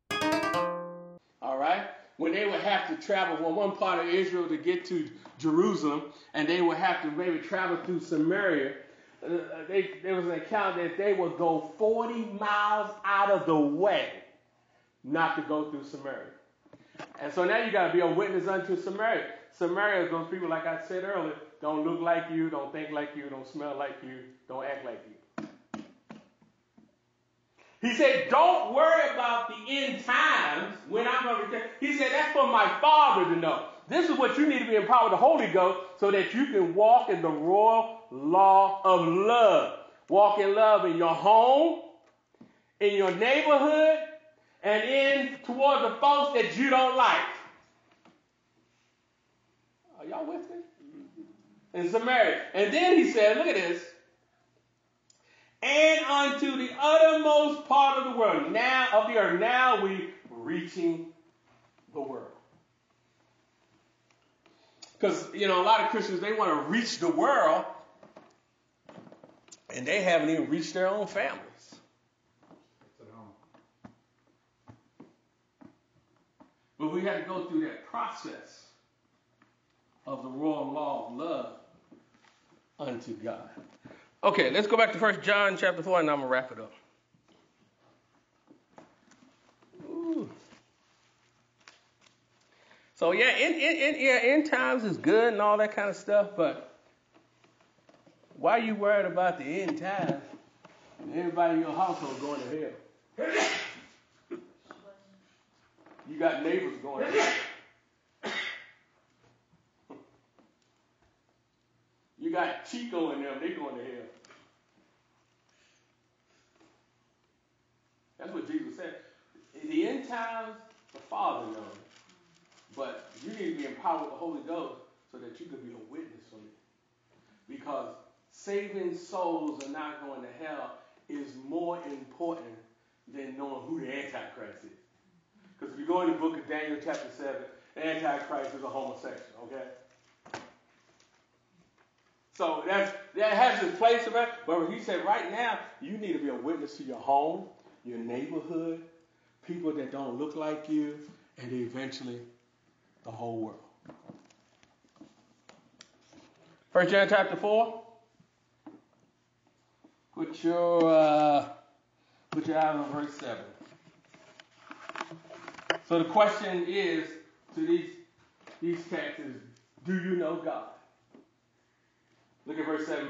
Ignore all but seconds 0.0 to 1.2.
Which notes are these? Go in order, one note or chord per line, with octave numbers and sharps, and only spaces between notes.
G#4
D#4
E4
G4
F3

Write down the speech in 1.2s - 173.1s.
All right? When they would have to travel from one part of Israel to get to Jerusalem, and they would have to maybe travel through Samaria, uh, they, there was an account that they would go 40 miles out of the way not to go through Samaria. And so now you got to be a witness unto Samaria. Samaria is those people, like I said earlier, don't look like you, don't think like you, don't smell like you, don't act like you. He said, don't worry about the end times when I'm going to return. He said, that's for my Father to know. This is what you need to be empowered with the Holy Ghost so that you can walk in the royal law of love. Walk in love in your home, in your neighborhood, and in toward the folks that you don't like. Are y'all with me? In Samaria. And then he said, look at this. And unto the uttermost part of the world, now of the earth, now we reaching the world. Because, you know, a lot of Christians, they want to reach the world, and they haven't even reached their own families. But we had to go through that process of the royal law of love unto God. Okay, let's go back to First John chapter 4, and I'm going to wrap it up. So yeah, in, in, in, yeah, end times is good and all that kind of stuff, but why are you worried about the end times and everybody in your household going to hell? You got neighbors going to hell. You got Chico and them, they going to hell. That's what Jesus said. In the end times, the Father knows. But you need to be empowered with the Holy Ghost so that you can be a witness for me. Because saving souls and not going to hell is more important than knowing who the Antichrist is. Because if you go in the book of Daniel, chapter 7, Antichrist is a homosexual, okay? So that's, that has its place it. But he said right now, you need to be a witness to your home, your neighborhood, people that don't look like you, and eventually the whole world. First John chapter 4. Put your, uh, put your eye on verse 7. So the question is to these, these texts is, do you know God? Look at verse 7.